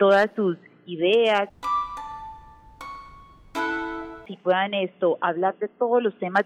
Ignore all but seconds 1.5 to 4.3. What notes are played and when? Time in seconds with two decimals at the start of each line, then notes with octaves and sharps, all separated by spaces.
1.63 B5 D6
1.97 A5
2.81 C#6
3.55 E4 A4 E5 F#5